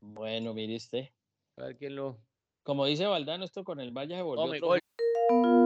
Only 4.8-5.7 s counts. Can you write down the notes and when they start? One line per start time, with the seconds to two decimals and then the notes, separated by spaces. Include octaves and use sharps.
4.99 A#4
5.15 F5
5.29 B3
5.44 F4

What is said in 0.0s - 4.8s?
Bueno, mire usted. A ver quién lo. Como dice Valdano, esto con el Valle se volvió Tome, otro gol.